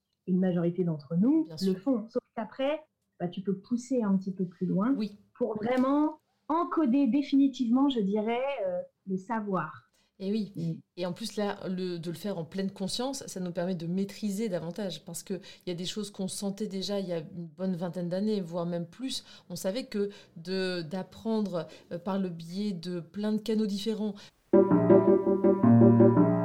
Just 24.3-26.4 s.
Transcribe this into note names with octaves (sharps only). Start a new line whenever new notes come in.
G3
A#1
G3
G3
G3
G3
A#2
G3
G3
A#1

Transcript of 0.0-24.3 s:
une majorité d'entre nous le font. Sauf qu'après, bah, tu peux pousser un petit peu plus loin oui. pour vraiment encoder définitivement, je dirais, euh, le savoir. Et oui, mm. et en plus là, le, de le faire en pleine conscience, ça nous permet de maîtriser davantage, parce qu'il y a des choses qu'on sentait déjà il y a une bonne vingtaine d'années, voire même plus. On savait que d'apprendre euh, par le biais de plein de canaux différents,